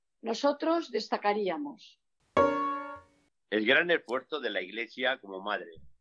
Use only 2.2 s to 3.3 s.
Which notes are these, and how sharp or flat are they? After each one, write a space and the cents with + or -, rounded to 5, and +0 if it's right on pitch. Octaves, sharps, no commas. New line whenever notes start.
D4 -25 A#4 +0 C#5 +0